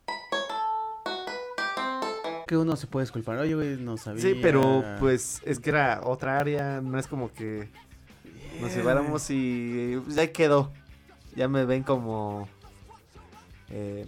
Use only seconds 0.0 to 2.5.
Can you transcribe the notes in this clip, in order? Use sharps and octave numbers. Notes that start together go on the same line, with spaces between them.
B5
C#5
A4
F#4
B4
G4
C4
A4
E3